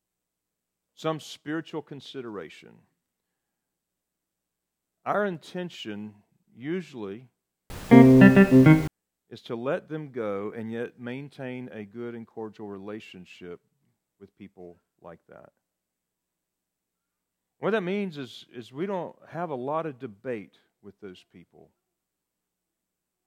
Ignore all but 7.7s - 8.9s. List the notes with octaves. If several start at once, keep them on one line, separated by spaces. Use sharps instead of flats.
C3 A#3
G3
G3
C3
D#3